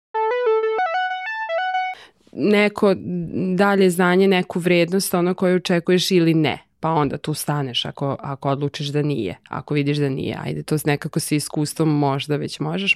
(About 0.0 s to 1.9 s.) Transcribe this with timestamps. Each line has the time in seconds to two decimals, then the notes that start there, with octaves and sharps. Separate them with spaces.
0.14 A4
0.31 B4
0.46 A4
0.63 A4
0.78 F#5
0.86 E5
0.94 F#5
1.10 F#5
1.26 A5
1.49 E5
1.58 F#5
1.74 F#5